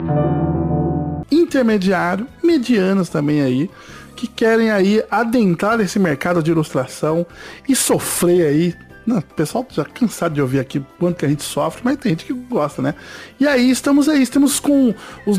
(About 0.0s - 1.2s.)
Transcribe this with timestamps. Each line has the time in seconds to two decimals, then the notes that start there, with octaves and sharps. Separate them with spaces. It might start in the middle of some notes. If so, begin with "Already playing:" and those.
Already playing: E2
0.08 D3
0.16 D5
0.24 F3
0.39 E2
0.55 E2
0.70 D3
0.86 F3